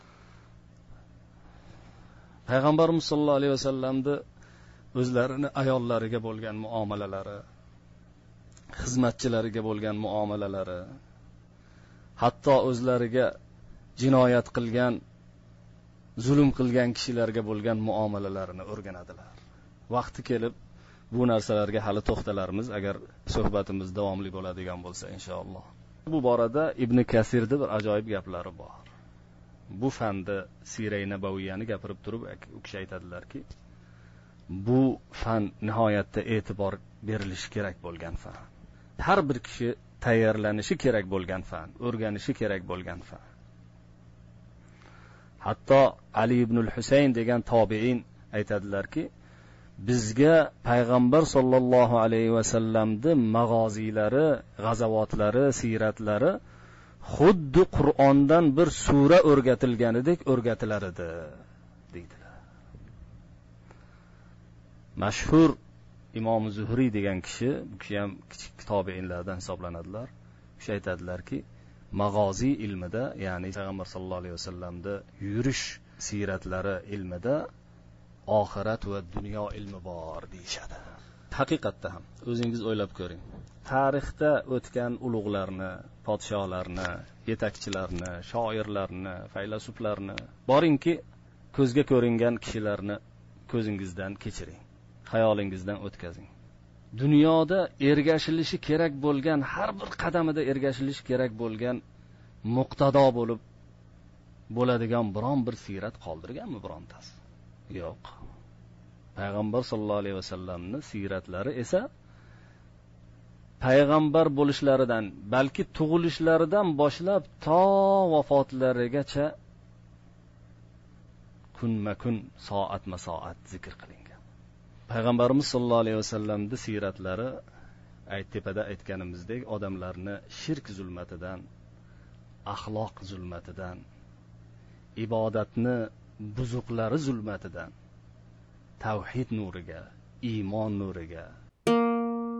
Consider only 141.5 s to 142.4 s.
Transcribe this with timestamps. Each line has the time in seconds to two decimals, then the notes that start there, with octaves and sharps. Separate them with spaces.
141.67 A#3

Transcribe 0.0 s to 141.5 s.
Payg'ambarimiz sollallohu alayhi vasallamni o'zlarini ayollariga bo'lgan muomalalari xizmatchilariga bo'lgan muomalalari hatto o'zlariga jinoyat qilgan zulm qilgan kishilarga bo'lgan muomalalarini o'rganadilar. Vaqti kelib bu narsalarga hali to'xtalarmiz. Agar suhbatimiz davomli bo'ladigan bo'lsa inshaalloh. Bu borada ibn kasirni bir ajoyib gaplari bor. Bu fanni siray nabaviyani gapirib turib u kishi aytadilarki bu fan nihoyatda e'tibor berilishi kerak bo'lgan fan. Har bir kishi tayyorlanishi kerak bo'lgan fan o'rganishi kerak bo'lgan fan. Hatto ali ibn husayn degan tobein aytadilarki bizga payg'ambar sollallohu alayhi vasallamni mag'oziylari g'azavotlari siyratlari xuddi qur'ondan bir sura o'rgatilganidek o'rgatilar edi deydilar. Mashhur imom zuhriy degan kishi bu kishi ham kichik tobeinlardan hisoblanadilar u kishi aytadilarki mag'oziy ilmida ya'ni payg'ambar sallallohu alayhi vasallamni yurish siyratlari ilmida oxirat va dunyo ilmi bor deyishadi. Haqiqatda ham o'zingiz o'ylab ko'ring. Tarixda o'tgan ulug'larni podsholarni yetakchilarni shoirlarni faylasuflarni boringki ko'zga ko'ringan kishilarni ko'zingizdan kechiring xayolingizdan o'tkazing. Dunyoda ergashilishi kerak bo'lgan har bir qadamida ergashilishi kerak bo'lgan muqtado bo'lib bo'ladigan biron bir siyrat qoldirganmi birontasi? Yo'q. Payg'ambar sollallohu alayhi vasallamni siyratlari esa payg'ambar bo'lishlaridan balki tug'ilishlaridan boshlab to vafotlarigacha kunma kun soatma soat zikr qilingan. Payg'ambarimiz sollallohu alayhi vasallamni siyratlari tepada aytganimizdek odamlarni shirk zulmatidan axloq zulmatidan ibodatni buzuqlari zulmatidan tavhid nuriga iymon nuriga